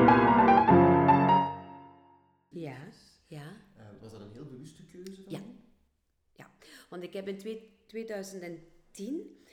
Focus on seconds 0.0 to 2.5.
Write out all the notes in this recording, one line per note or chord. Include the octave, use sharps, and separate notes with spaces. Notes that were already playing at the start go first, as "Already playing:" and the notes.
Already playing: C2 A#2 G3 B3
G#5
A#5
A5
G5
G#5
F#2 C#3 F3 A5
A5
A#5